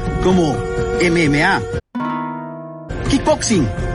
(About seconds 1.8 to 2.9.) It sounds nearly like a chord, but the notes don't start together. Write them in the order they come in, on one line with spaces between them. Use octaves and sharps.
B3 D#3 E4 D#4